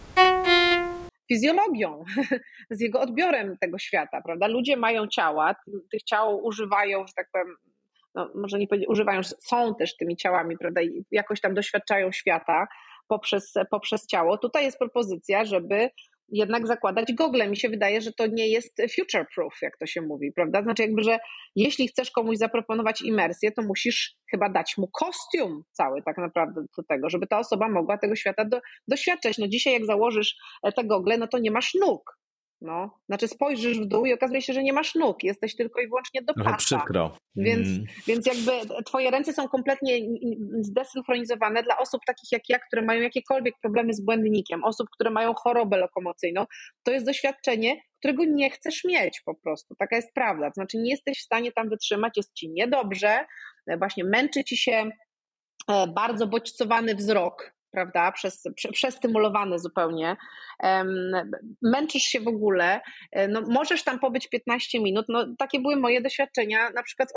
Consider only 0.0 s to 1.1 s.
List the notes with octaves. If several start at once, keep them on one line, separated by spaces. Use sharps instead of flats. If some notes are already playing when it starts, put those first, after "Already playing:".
F#4
F4